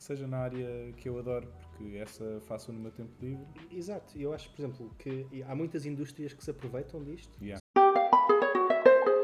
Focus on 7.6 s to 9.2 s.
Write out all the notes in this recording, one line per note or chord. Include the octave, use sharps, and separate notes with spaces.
G4
F5
B5
G#4
C#5
F#4
E5
C5
G#4